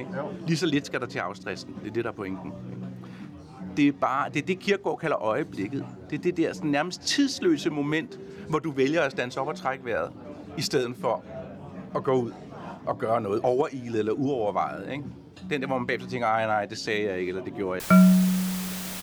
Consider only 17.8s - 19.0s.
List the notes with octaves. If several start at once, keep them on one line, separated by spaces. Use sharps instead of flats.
F#3